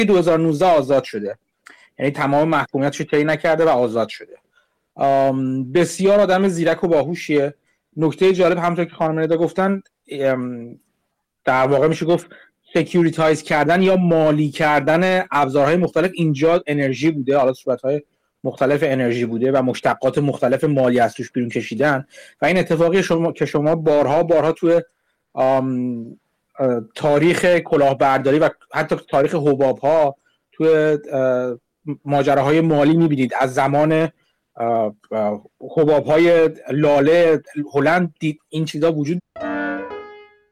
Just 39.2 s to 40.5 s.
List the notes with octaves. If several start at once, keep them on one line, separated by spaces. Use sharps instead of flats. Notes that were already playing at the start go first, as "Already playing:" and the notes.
E5
D#3 G3 A#3 D4 D#5
D5
C#5
B4
G#4